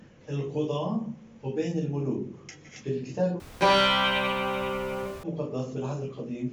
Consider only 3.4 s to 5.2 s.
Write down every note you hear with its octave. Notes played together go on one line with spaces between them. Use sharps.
C3 G3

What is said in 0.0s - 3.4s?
القضاة وبين الملوك. بالكتاب